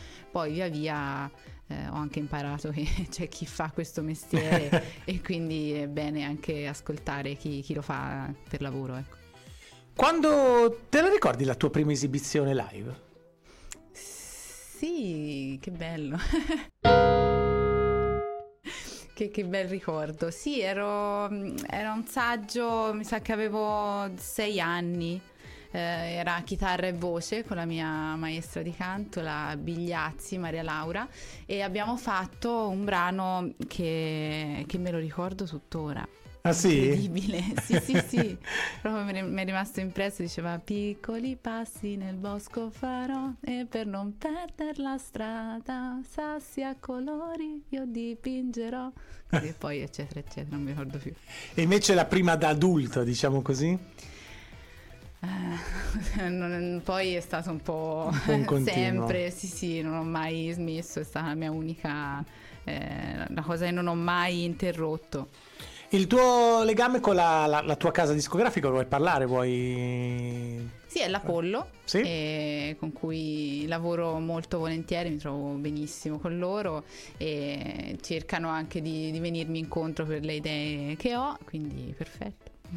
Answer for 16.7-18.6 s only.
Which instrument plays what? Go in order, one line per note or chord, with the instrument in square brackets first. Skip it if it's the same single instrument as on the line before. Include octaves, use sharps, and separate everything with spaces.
[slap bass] C2 G2 C#3 [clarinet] G#4 [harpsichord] A#4 B4 [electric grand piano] F5